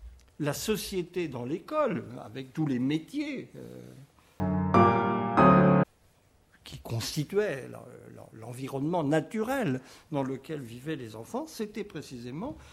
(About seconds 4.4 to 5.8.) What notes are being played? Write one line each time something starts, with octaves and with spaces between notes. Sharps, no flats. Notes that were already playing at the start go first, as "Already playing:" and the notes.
Already playing: F#2 D3 F#3
A#2 G3 A#3 D6
D2 D3 F#3 C4 D#6